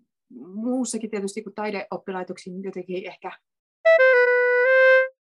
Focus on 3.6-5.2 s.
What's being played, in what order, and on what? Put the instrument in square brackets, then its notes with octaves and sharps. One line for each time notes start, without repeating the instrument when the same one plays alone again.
[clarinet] E5
C5
B4
B4
C5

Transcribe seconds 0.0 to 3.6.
muussakin tietysti kun taideoppilaitoksiin jotenkin ehkä